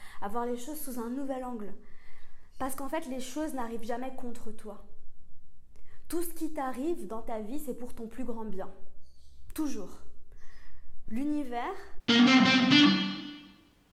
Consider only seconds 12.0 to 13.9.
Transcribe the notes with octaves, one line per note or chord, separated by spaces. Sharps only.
A#3
C4
C4
D4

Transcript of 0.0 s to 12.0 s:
à voir les choses sous un nouvel angle. Parce qu'en fait, les choses n'arrivent jamais contre toi. Tout ce qui t'arrive dans ta vie, c'est pour ton plus grand bien. Toujours. L'univers